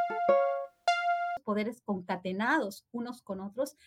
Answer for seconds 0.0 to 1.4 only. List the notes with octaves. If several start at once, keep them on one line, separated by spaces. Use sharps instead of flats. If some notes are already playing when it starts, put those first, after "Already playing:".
Already playing: F5
A4
C#5
F5